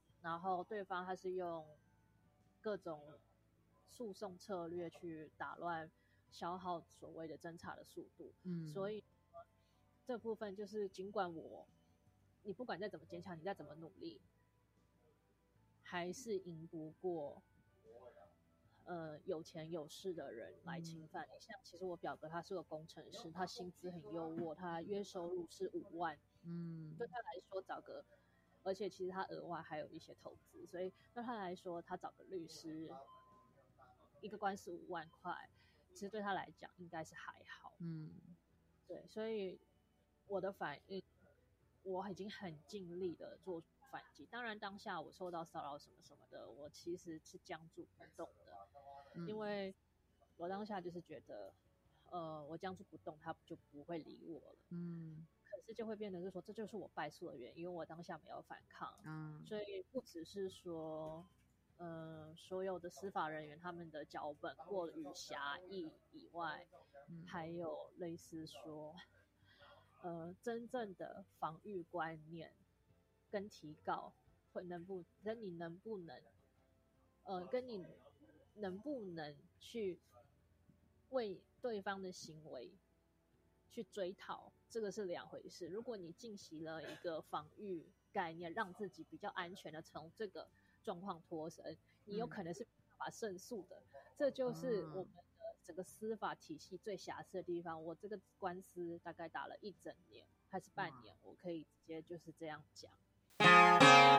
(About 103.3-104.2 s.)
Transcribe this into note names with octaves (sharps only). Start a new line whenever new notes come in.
F3 G#3
C#3 A#3 C4